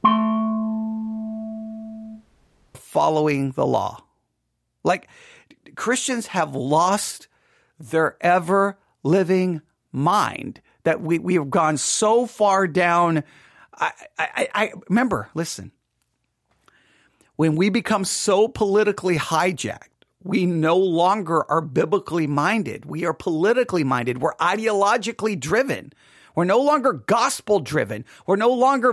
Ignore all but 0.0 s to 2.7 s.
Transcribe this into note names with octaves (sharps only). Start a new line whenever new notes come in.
A3 C6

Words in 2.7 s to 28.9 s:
following the law. Like Christians have lost their ever living mind that we, we have gone so far down. I, I, I remember, listen, when we become so politically hijacked, we no longer are biblically minded. We are politically minded. We're ideologically driven. We're no longer gospel driven. We're no longer